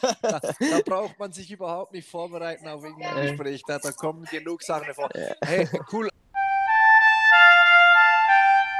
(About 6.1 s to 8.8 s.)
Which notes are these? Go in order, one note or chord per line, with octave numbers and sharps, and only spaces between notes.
G5
A5
A5
F5
F5
A5
G5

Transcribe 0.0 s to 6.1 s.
da, da, braucht man sich überhaupt nicht vorbereiten auf irgendein Gespräch. Da, da kommen genug Sachen hervor. Hey, cool.